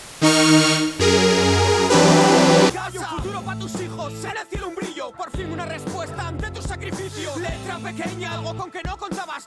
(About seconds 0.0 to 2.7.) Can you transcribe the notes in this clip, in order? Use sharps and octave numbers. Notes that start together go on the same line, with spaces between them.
D#3 D#4 C#6 F6
F#2 G#4 A#4
E3 F#3 C4 D4 G4 B4